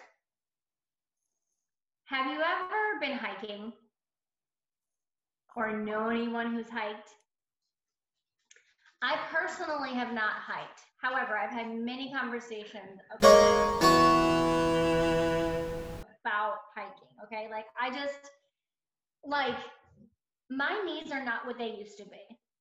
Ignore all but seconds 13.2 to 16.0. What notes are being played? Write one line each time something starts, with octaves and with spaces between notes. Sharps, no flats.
G#3 A#3 C#5 D#5
E3 B3 F#4